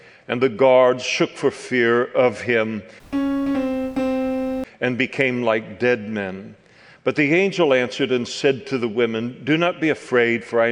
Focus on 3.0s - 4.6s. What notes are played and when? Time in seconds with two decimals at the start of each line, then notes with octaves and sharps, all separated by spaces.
3.13 C#4
3.46 C#4
3.55 C4
3.96 C4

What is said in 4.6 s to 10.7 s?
and became like dead men. But the angel answered and said to the women, Do not be afraid, for I